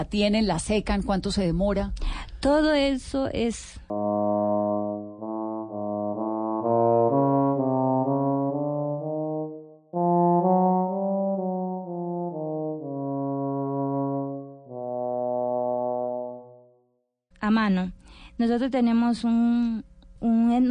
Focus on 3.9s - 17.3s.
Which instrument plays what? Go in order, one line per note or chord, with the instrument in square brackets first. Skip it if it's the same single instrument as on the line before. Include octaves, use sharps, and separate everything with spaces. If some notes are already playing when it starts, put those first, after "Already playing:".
Already playing: [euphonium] G#2
A2
G#2
A2
A#2
C#3
C3
C#3
D3
D#3
F3
F#3
G3
F#3
F3
D#3
C#3
B2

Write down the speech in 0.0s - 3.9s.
tienen, la secan? ¿Cuánto se demora? Todo eso es